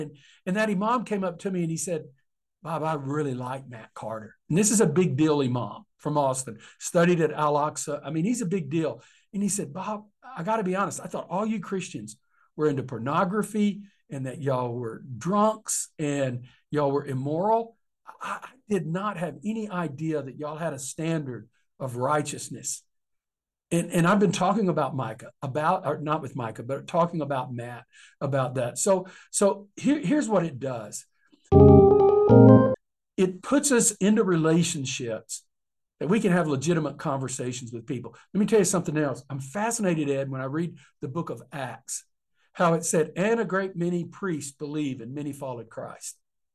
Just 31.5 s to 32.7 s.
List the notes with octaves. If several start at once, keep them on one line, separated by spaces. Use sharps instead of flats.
F2 C#3 G#3 G4
G#4
G4
G#4
G4
G#4
A#2 G#3 C4 A#4
C5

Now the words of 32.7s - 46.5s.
It puts us into relationships that we can have legitimate conversations with people. Let me tell you something else. I'm fascinated, Ed, when I read the book of Acts, how it said, and a great many priests believe and many followed Christ.